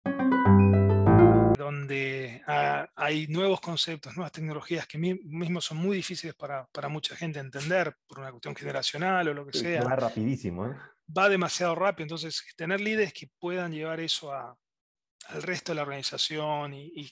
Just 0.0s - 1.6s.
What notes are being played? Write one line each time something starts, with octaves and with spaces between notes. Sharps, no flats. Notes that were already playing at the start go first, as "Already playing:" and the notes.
C#4
C4
B4
G2
D#7
E5
A4
A1
F4
F4